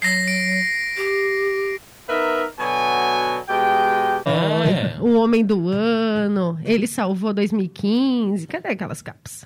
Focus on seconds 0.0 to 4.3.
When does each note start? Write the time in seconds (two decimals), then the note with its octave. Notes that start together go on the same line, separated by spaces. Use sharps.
0.02 F#3 A#6 C7
0.28 D7
0.97 G4
2.09 B3 D#4 A#4 B4 E5
2.60 B2 D3 F#3 F#4 G#5
3.49 B2 G#3 G4 G5